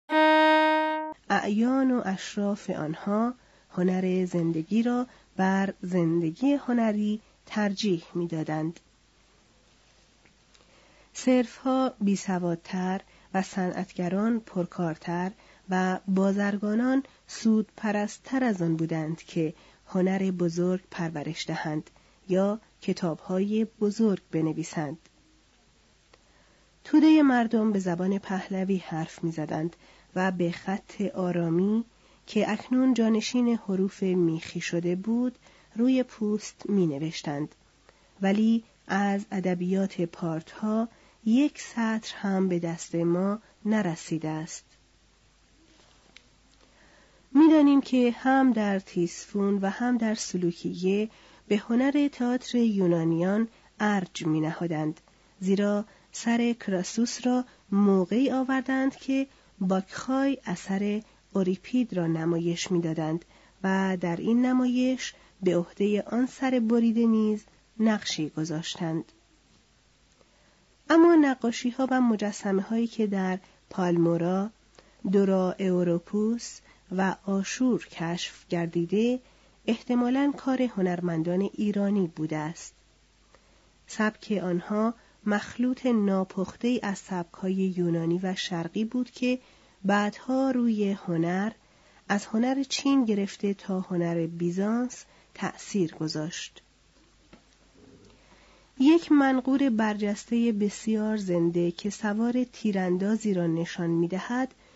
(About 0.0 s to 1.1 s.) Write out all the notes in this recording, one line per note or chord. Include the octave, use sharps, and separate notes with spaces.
D#4